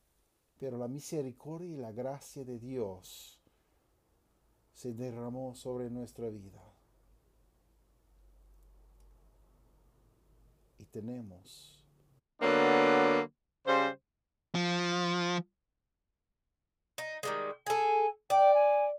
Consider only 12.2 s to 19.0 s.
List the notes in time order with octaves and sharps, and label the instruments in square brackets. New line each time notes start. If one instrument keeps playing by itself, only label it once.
[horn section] D3 F#3 A#3 B3 D4
C#3 G3 C5
[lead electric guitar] F3
[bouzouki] D#4
D#3 G3 G#3
[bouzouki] G#4 A4 [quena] G#5
[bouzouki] D5 [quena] G5
[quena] G#5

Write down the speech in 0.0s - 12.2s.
Pero la misericordia y la gracia de Dios se derramó sobre nuestra vida. Y tenemos